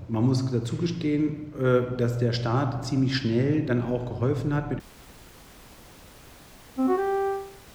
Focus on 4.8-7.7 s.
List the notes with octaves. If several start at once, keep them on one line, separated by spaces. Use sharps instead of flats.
C4
F#4
G4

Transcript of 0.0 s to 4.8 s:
Man muss dazu gestehen, äh, dass der Staat ziemlich schnell dann auch geholfen hat mit